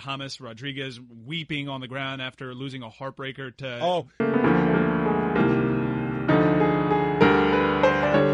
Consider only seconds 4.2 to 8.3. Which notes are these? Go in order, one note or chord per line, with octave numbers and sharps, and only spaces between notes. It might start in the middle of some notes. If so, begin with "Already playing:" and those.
Already playing: C#3 G3 A3 A#3
B3
D2 D3 F3 A#3
A3
A#3
G#3
C2 C3 D#3 G3 A#3
D2 D3 F3 D#4
G#4
G#4
D2 D3 G3 A#4
B4
C5
D5
D3 G3 C#5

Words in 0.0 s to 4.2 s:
James Rodriguez weeping on the ground after losing a heartbreaker to Oh,